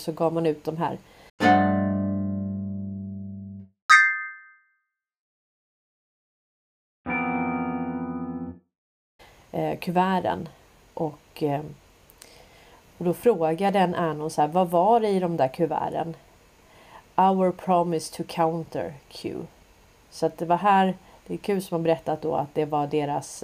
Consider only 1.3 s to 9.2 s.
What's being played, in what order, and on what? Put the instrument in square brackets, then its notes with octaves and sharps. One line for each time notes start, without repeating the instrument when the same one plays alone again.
[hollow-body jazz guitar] G2 F3 A3 D4 D#5 F#5
[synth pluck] D#6 G6 A6 A#6 C7
[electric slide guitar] F2 E3 B3 A#4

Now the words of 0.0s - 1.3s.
så gav man ut de här